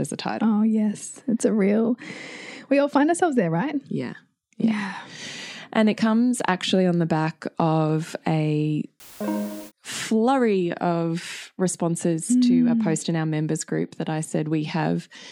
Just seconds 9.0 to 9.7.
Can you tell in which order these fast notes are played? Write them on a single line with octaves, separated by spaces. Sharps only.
G#3 C5 D#4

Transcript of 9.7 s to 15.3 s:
flurry of responses to a mm. post in our members group that I said we have